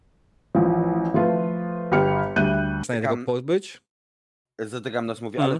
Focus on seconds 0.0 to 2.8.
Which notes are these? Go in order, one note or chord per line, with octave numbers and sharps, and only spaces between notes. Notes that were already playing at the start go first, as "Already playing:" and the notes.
A1 F3
F3 A3 F4 B4
G1 G4 F6 C#7
D2 G3 E5 F#6 G6 D#7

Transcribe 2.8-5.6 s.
stanie tego pozbyć. Zatykam nos, mówię, Mhm. ale